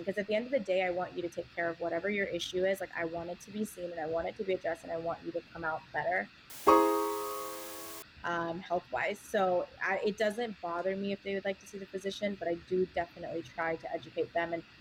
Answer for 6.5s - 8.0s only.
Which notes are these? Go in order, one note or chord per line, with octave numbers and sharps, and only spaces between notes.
E4 G#4 C5 A#5 C#6 D#6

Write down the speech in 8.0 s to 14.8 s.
um, health wise. So I, it doesn't bother me if they would like to see the physician, but I do definitely try to educate them and